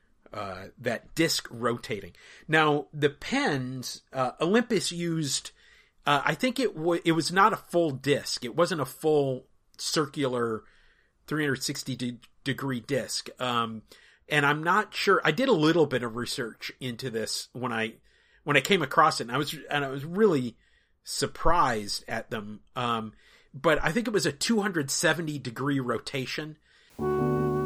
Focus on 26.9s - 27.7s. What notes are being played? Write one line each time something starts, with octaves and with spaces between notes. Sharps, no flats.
D2 F#4
D3 B3
D2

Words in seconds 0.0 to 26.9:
uh, that disc rotating. Now the pens, uh, Olympus used. Uh, I think it was it was not a full disc. It wasn't a full circular 360 de- degree disc. Um, and I'm not sure. I did a little bit of research into this when I when I came across it, and I was and I was really surprised at them. Um, but I think it was a 270 degree rotation.